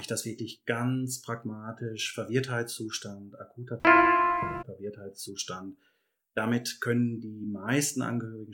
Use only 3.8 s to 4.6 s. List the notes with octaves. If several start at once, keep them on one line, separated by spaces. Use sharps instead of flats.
E4 F4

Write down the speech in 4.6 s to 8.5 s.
Verwirrtheitszustand. Damit können die meisten Angehörigen